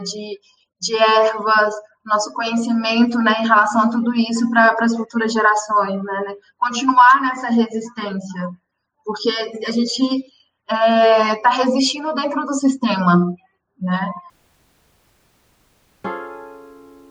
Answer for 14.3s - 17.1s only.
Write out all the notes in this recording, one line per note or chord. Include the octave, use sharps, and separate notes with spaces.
C#4 F4 G#4 A4